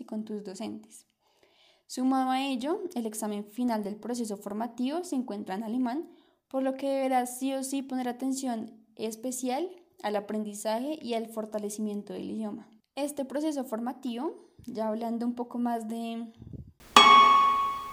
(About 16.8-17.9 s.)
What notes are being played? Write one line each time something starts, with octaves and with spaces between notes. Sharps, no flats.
C#6